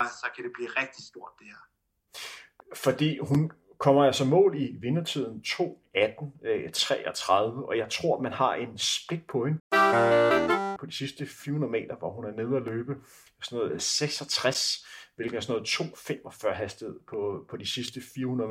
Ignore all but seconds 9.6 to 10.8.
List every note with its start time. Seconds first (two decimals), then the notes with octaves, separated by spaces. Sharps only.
9.72 G3 E4 G4
9.92 A#2
10.11 D4
10.29 E2 E4 G4
10.48 G3 F4 A4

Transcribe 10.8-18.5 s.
på de sidste 400 meter, hvor hun er nede at løbe sådan noget øh, 66, hvilket er sådan noget 2.45 hastighed på, på de sidste 400